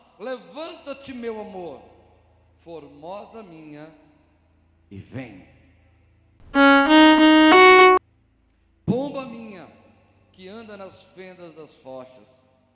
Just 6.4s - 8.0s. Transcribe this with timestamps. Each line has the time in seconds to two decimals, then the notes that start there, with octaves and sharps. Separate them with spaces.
6.56 C#4
6.88 D#4
7.20 D#4
7.52 F#4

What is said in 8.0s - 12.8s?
Pomba minha, que anda nas fendas das rochas,